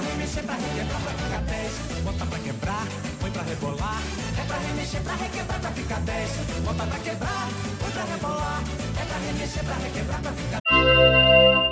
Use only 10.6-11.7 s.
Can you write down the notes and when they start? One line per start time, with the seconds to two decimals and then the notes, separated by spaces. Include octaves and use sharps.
10.66 C2 C5 E5 F7